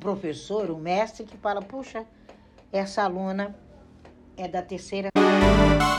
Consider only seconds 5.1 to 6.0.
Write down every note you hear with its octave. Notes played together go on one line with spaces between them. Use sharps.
G3 D4 F#4 G#4 D#5
G#1 G3 A3 D4 D5 B5
F#5 C6 C#6 E6